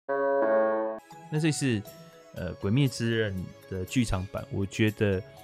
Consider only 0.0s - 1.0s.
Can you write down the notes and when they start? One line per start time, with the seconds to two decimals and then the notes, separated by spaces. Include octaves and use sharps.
0.08 C#3
0.41 A2